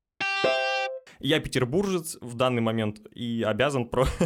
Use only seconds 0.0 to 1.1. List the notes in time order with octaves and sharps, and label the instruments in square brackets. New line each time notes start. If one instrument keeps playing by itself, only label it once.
[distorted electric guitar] G4
[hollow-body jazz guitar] C5 E5